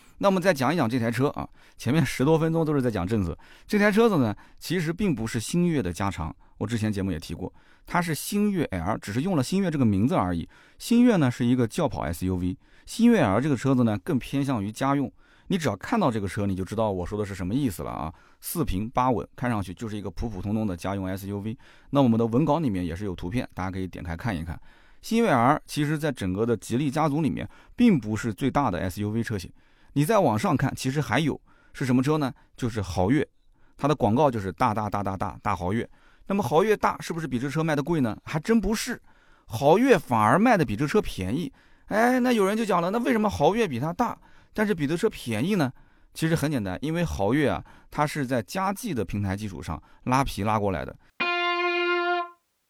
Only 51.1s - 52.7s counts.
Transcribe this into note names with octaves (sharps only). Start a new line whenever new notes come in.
F4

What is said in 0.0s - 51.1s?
那我们再讲一讲这台车啊，前面十多分钟都是在讲政策。这台车子呢，其实并不是星越的加长。我之前节目也提过，它是星越 L，只是用了星越这个名字而已。星越呢是一个轿跑 SUV。星越 L 这个车子呢，更偏向于家用。你只要看到这个车，你就知道我说的是什么意思了啊！四平八稳，看上去就是一个普普通通的家用 SUV。那我们的文稿里面也是有图片，大家可以点开看一看。星越 L 其实在整个的吉利家族里面，并不是最大的 SUV 车型。你再往上看，其实还有是什么车呢？就是豪越，它的广告就是大大大大大大豪越。那么豪越大是不是比这车卖的贵呢？还真不是，豪越反而卖的比这车便宜。哎，那有人就讲了，那为什么豪越比它大，但是比这车便宜呢？其实很简单，因为豪越啊，它是在嘉际的平台基础上拉皮拉过来的，